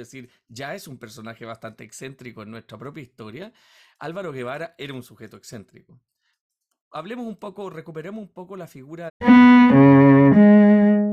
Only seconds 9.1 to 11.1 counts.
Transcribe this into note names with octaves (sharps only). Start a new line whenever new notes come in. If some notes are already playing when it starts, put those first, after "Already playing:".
B3
C#3
G#3